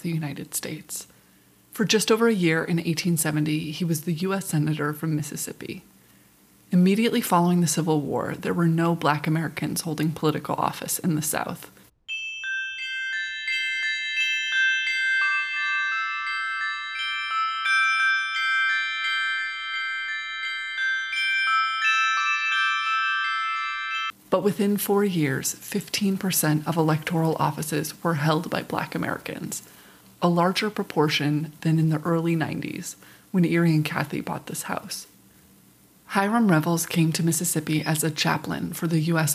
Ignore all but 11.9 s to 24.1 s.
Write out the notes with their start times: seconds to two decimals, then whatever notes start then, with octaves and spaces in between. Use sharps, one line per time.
12.09 E7 G7
12.44 G6
12.78 C7 E7 G7
13.13 A6
13.48 C7 E7 G7
13.83 A6
14.17 E7 G7
14.52 G6
14.87 C7 G7
15.21 D6
15.56 A6 E7
15.92 E6
16.27 C7 G7
16.61 A6
16.95 D7 G7
17.31 E6
17.65 G6 D7 G7
18.00 G6
18.35 C7 G7
18.69 A6
19.04 C7 G7
19.38 A6
19.74 C7 G7
20.08 A6
20.43 C7 G7
20.78 G6
21.13 D7 G7
21.47 E6
21.82 A6 E7
22.17 D6
22.51 G6 D7 G7
22.86 E6
23.21 G6 C7
23.56 A6
23.91 E7 G7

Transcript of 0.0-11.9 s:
the United States. For just over a year in 1870, he was the U.S. Senator from Mississippi. Immediately following the Civil War, there were no black Americans holding political office in the South.